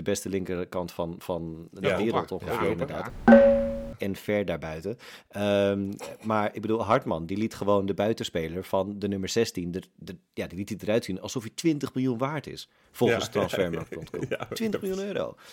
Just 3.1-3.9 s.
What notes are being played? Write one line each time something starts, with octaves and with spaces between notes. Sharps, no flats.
A#3 C#5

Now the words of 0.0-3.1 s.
de beste linkerkant van, van de Ja, wereld ongeveer Ja, inderdaad.